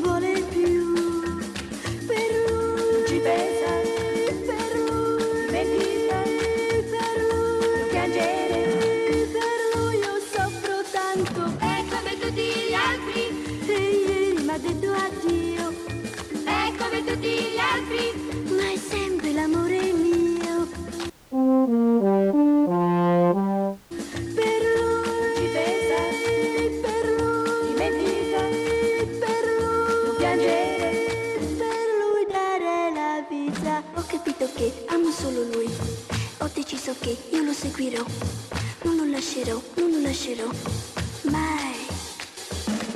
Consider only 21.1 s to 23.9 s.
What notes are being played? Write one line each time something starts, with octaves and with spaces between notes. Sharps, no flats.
C4
A#3
G3
D4
F3
G3